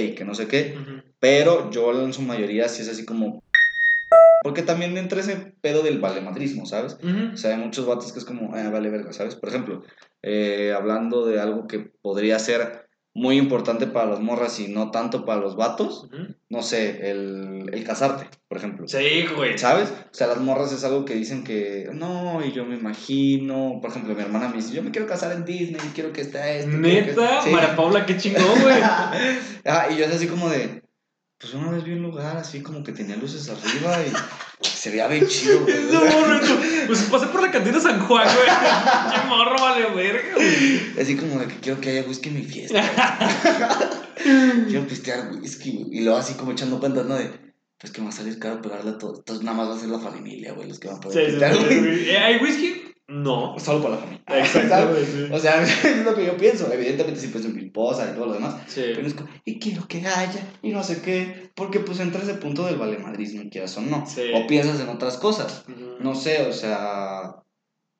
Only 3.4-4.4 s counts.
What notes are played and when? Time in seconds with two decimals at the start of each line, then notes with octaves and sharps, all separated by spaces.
3.55 A#6
4.12 E5